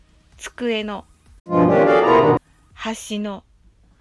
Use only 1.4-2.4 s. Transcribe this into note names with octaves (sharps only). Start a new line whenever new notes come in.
G2 B2 F3 G#3 F4
D#3 F3 C#4 D4 G4
F#4 G#4 A4 D5 F5
C3 A#3 B3 E4 F4 A#5
G#2 B2 D#3 B3 D4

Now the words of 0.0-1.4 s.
机の